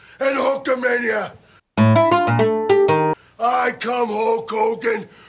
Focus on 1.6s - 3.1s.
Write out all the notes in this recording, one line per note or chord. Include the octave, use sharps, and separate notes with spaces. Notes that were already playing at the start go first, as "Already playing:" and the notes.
A2
E4
F4
A#2
A3
G4
D#3